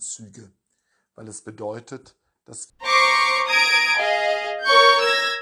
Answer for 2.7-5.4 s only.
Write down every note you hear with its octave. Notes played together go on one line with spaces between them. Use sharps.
C5 A#5 C#6 D6 C7
A#5 D#6 G#6 D7
G#4 D#5 F5
A#4 C#5 C#6 G6
E6 G#6 A#6